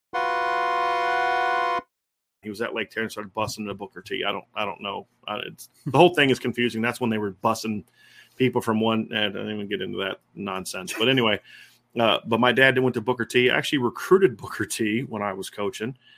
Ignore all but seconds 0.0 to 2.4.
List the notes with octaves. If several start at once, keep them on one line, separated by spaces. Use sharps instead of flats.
F4 F#4 B4 F#5 C6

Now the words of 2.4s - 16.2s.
He was at Lake Taylor and started busing to Booker T. I don't, I don't know. it's the whole thing is confusing. That's when they were busing people from one. And I don't even get into that nonsense. But anyway, uh, but my dad went to Booker T. I actually recruited Booker T when I was coaching